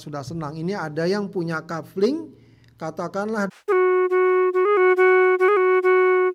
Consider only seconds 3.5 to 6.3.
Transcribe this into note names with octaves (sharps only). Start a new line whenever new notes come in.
G#4
F#4
F#4
F#4
G#4
F#4
F#4
F#4
G#4
F#4
F#4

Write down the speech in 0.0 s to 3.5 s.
sudah senang. Ini ada yang punya kafling katakanlah